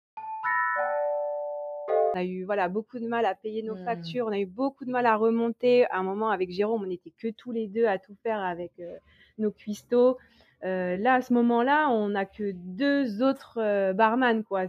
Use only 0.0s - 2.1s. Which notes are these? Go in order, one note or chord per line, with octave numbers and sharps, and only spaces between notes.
A5
B5 E6 F#6 A6 A#6 C#7
D5 F#5 G5 A5
G4 A4 C5 D#5 F5 G5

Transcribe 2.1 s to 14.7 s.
a eu voilà beaucoup de mal à payer nos hmm. factures, on a eu beaucoup de mal à remonter. À un moment avec Jérôme, on n'était que tous les deux à tout faire avec euh, nos cuistots. Euh, là, à ce moment-là, on n'a que deux autres euh, barman, quoi.